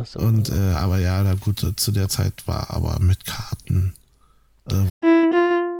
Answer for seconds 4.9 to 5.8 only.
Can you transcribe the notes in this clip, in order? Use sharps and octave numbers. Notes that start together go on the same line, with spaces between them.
E4
F4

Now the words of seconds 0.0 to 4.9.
so. Und äh, aber ja, da gut, äh, zu der Zeit war aber mit Karten äh,